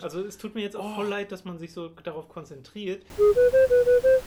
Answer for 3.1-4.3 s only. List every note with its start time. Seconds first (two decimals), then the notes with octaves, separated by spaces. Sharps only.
3.19 G#4
3.36 B4
3.53 C5
3.70 B4
3.86 B4
4.03 C5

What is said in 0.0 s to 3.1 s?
Also es tut mir jetzt auch Oh. voll leid, dass man sich so darauf konzentriert.